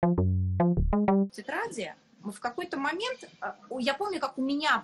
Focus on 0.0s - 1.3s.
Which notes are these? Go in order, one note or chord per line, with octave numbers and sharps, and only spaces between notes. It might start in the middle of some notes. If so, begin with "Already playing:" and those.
F3
F#2
F3
D1
G#3
G3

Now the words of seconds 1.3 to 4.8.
тетради, мы в какой-то момент, а, я помню, как у меня